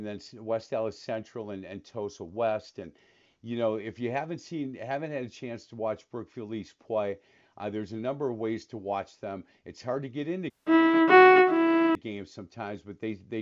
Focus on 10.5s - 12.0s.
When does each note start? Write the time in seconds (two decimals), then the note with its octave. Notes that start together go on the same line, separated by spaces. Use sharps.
10.68 E4
11.09 F#4
11.50 E4